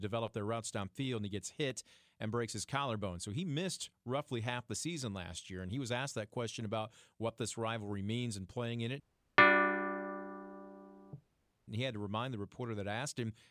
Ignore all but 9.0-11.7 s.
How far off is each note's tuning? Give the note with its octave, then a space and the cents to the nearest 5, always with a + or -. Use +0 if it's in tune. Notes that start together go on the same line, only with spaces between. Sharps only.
G3 +0 D4 +0 F#4 -40